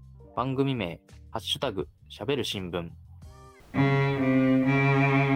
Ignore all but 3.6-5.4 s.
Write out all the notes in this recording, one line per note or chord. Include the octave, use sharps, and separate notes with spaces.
C#3
C3
C#3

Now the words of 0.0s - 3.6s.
番組名、ハッシュタグ、喋る新聞。